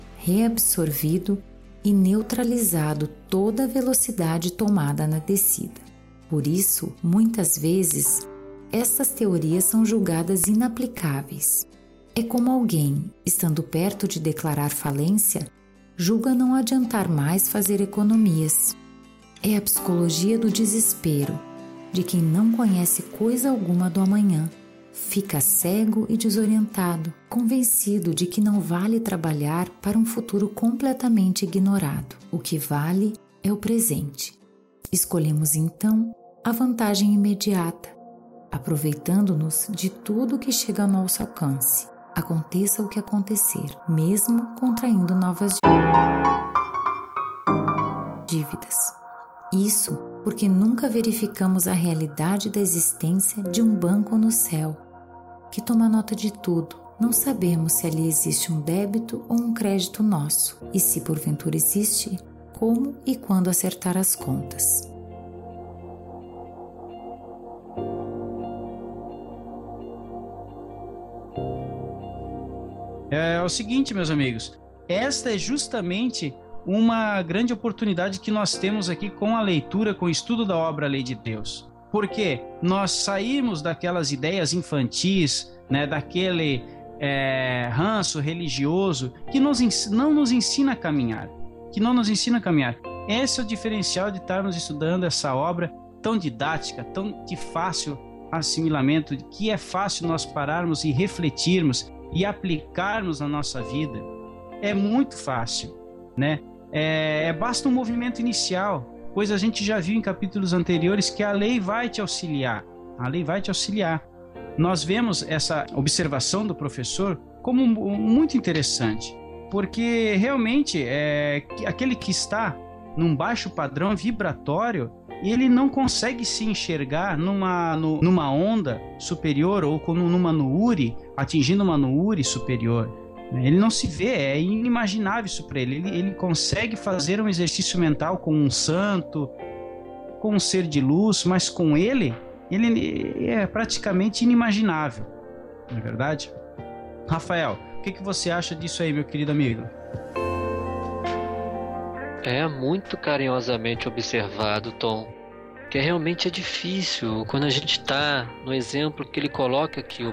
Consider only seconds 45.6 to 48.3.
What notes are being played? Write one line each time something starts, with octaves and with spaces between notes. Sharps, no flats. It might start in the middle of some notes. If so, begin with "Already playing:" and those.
D2 C#3 E3 G3 A5 B5
A#5 C6
B5 C#6
C6 D6
C#6
C6 D6
C#6 D#6
A1 G#2 D#3 G3 C6 D6
D6
B5 C#6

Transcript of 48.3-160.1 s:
dívidas. Isso porque nunca verificamos a realidade da existência de um banco no céu, que toma nota de tudo. Não sabemos se ali existe um débito ou um crédito nosso, e se porventura existe, como e quando acertar as contas. É, é o seguinte, meus amigos, esta é justamente uma grande oportunidade que nós temos aqui com a leitura, com o estudo da obra Lei de Deus. Porque nós saímos daquelas ideias infantis, né, daquele é, ranço religioso que nos, não nos ensina a caminhar, que não nos ensina a caminhar. Esse é o diferencial de estarmos estudando essa obra tão didática, tão de fácil assimilamento, que é fácil nós pararmos e refletirmos e aplicarmos na nossa vida, é muito fácil, né? É, é, basta um movimento inicial, pois a gente já viu em capítulos anteriores que a lei vai te auxiliar. A lei vai te auxiliar. Nós vemos essa observação do professor como muito interessante, porque realmente é aquele que está num baixo padrão vibratório, ele não consegue se enxergar numa, no, numa onda superior ou como numa nuuri, atingindo uma nuuri superior. Ele não se vê, é inimaginável isso para ele. ele. Ele consegue fazer um exercício mental com um santo, com um ser de luz, mas com ele, ele é praticamente inimaginável. Não é verdade? Rafael, o que, que você acha disso aí, meu querido amigo? É muito carinhosamente observado, Tom. Que realmente é difícil quando a gente está no exemplo que ele coloca aqui, o